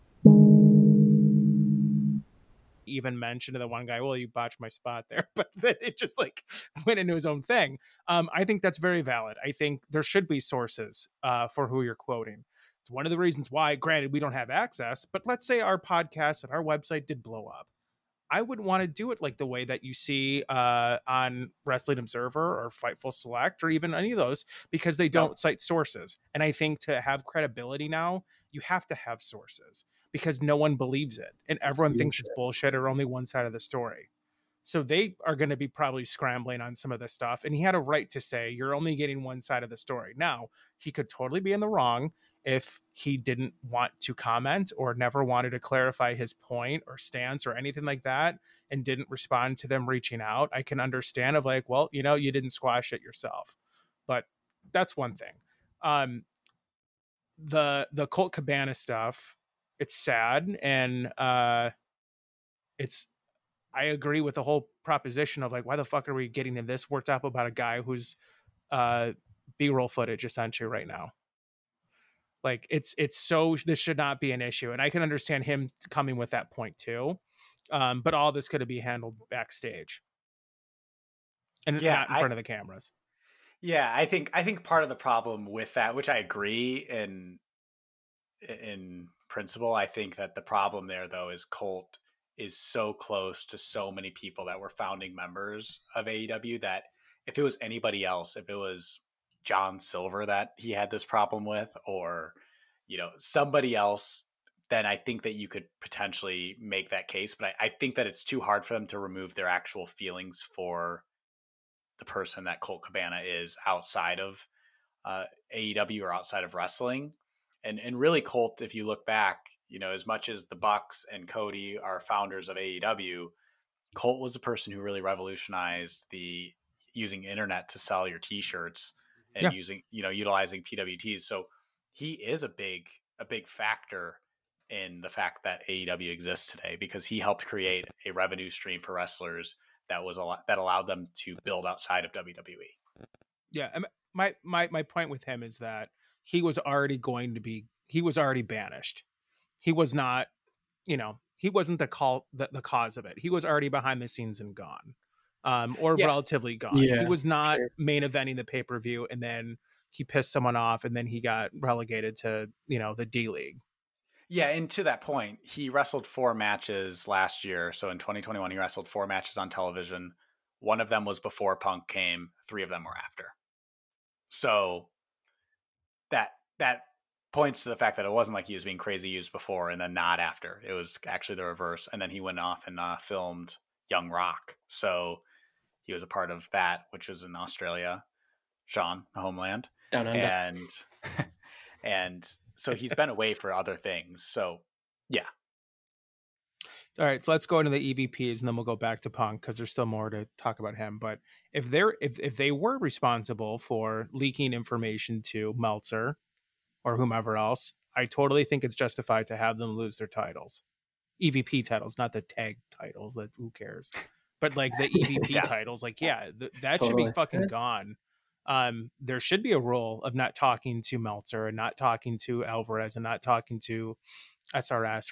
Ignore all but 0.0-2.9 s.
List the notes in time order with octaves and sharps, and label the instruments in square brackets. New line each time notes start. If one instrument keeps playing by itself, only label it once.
[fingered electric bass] D3 D#3 G#3